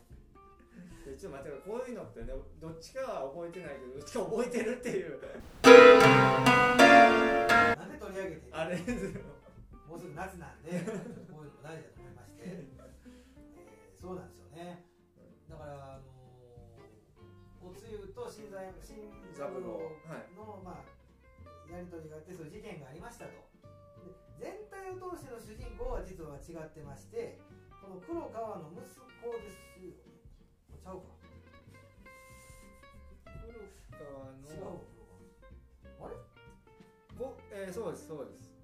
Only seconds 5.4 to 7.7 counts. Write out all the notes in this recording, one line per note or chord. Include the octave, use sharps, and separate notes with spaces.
A3 C4 G#4 A#4 B4
C3 G3
B3
A3 A#3 C#4 F4 D5 F5
G#2 A#3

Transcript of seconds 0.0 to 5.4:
ちょっと待ってこういうのってねどっちかは覚えてないけどどっちか覚えてるっていう。